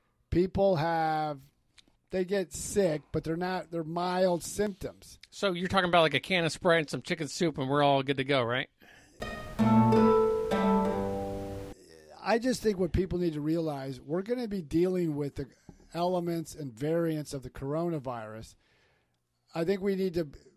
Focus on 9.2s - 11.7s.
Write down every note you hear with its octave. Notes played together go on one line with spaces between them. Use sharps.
D#5
A#2 A3
A4 B4
G3 A4 E5
G2